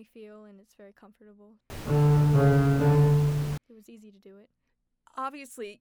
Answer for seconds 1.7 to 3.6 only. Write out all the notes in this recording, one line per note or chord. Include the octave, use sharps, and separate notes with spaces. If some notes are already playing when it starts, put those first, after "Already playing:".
D3
C#3
D3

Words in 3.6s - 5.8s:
It was easy to do it. Obviously,